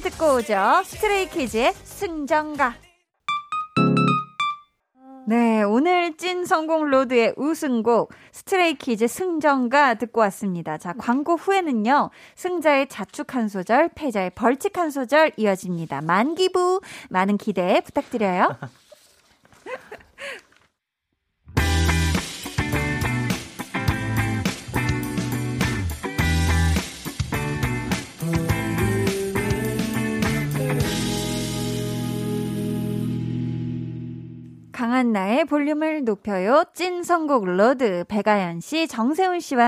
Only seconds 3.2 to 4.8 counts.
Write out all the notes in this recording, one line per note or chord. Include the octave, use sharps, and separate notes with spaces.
D6
D#6
C#3 F3 G#3 B3 E6
E6
D#6
D6